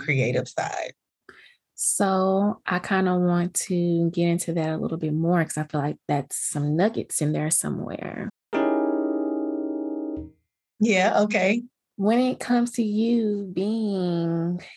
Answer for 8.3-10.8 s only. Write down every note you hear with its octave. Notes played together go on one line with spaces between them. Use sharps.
C#4 D#4 E4 G4 G#4 A#4